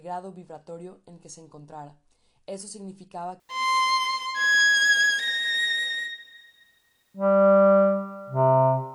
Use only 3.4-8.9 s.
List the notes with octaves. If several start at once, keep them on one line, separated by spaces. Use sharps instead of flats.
C6
G#6
A#6
G3
C3